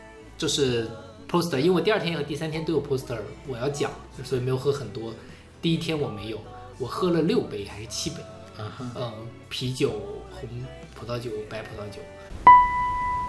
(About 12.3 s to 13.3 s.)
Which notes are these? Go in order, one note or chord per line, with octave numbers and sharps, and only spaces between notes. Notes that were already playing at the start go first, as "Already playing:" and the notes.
B5